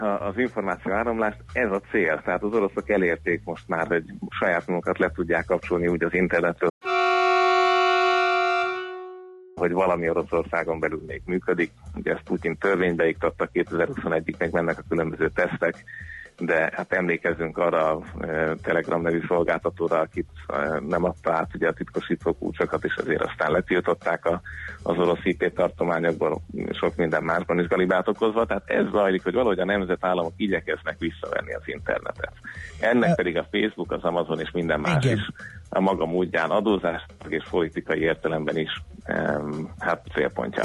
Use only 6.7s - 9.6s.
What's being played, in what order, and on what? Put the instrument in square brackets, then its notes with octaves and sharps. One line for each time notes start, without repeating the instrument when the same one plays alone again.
[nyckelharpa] F#4 [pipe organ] F5 D6 E6